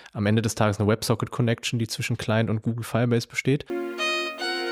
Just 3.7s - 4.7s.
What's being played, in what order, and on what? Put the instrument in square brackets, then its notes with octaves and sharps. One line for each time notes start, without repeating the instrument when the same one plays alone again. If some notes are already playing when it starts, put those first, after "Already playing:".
Already playing: [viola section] A#3 C#4 F4
[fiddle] D#5
[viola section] C4 F4 A#4 [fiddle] F#5